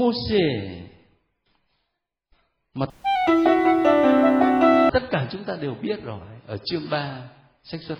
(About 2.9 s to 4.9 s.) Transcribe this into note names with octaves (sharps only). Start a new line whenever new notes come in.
G5
F#5
E4 E5
F#4 E5
E4 F#5
D4 E5
C4 D5
E5
F#4 D5
E4 E5